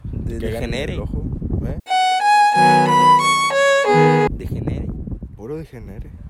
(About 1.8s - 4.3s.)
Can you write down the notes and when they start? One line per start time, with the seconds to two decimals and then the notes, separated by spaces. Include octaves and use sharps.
1.89 F#5
2.23 G#5
2.55 D#3 F#3 B3 G#5
2.88 B5
3.21 C#6
3.54 C#5
3.87 D#3 B3 G#4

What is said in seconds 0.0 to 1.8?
De, degenere. ¿eh?